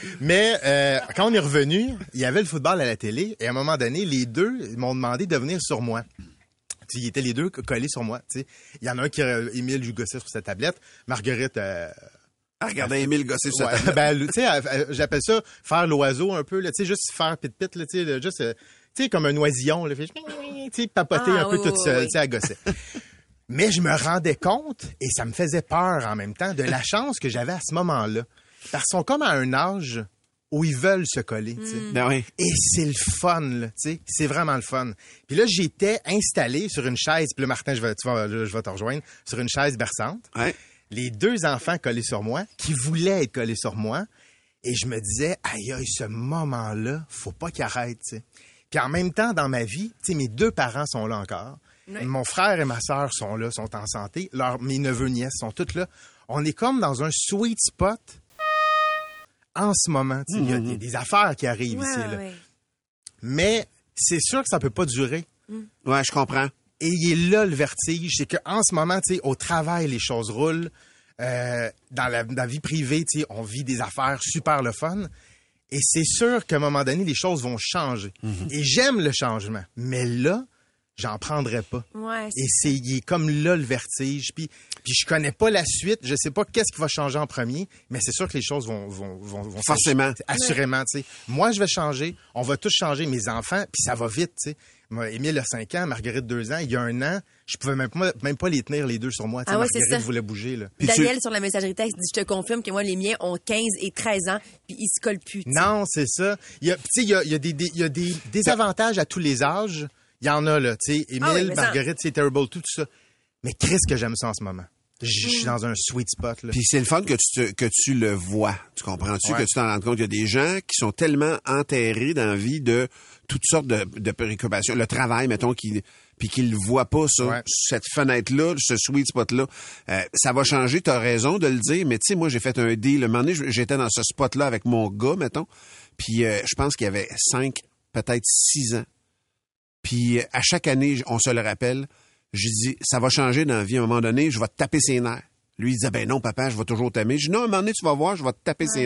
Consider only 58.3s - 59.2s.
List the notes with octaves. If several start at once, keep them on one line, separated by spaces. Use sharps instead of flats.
D#5